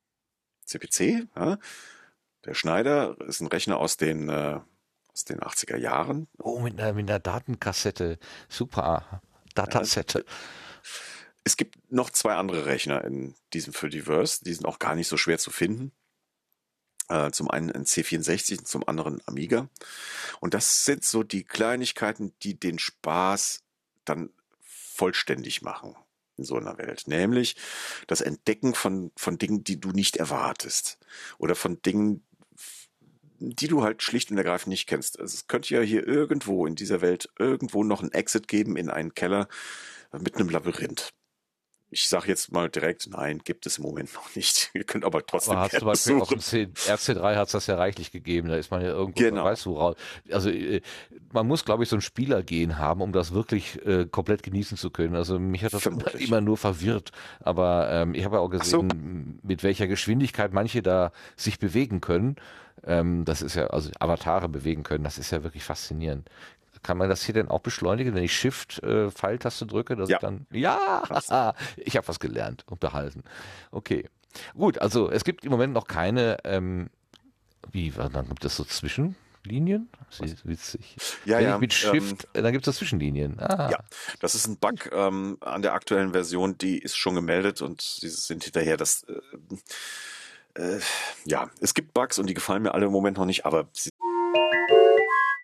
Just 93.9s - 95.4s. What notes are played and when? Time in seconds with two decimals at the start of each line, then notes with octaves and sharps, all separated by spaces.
94.01 F4 A#5
94.34 D#5 D#7 F7
94.52 G#6 A6 B6
94.69 F#4 G4 A4 C#5 F5 F7
94.97 G5 B6
95.09 C6 C#6 G#6